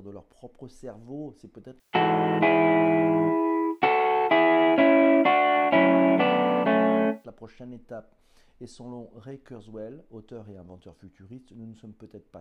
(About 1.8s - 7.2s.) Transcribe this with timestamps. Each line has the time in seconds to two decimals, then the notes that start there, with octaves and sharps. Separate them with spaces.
1.95 G#2 E3 G#3 F#4 A4
2.42 E4 G#4
3.83 F#4 A4
4.31 E4 G#4
4.78 C#4 E4
5.25 D4 F#4
5.72 F#2 D3 F#3 A3 C#4 E4
6.19 B3 D4
6.66 A3 C#4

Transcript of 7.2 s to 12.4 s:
la prochaine étape. Et selon Ray Kurzweil, auteur et inventeur futuriste, nous ne sommes peut-être pas